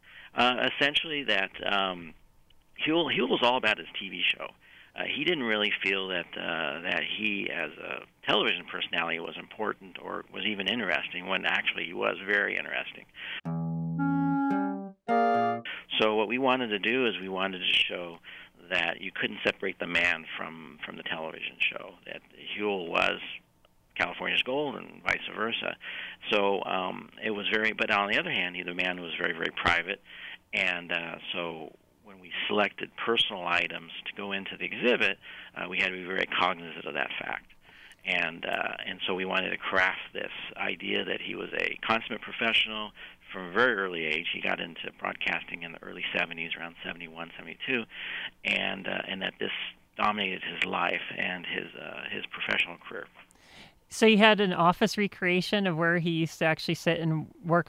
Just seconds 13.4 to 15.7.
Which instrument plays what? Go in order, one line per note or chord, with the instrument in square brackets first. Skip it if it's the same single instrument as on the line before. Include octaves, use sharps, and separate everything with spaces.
[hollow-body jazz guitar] E2
[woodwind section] C#4
[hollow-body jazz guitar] G3
[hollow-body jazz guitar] A#3 [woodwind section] G#4 D5 F5
[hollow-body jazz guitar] A#2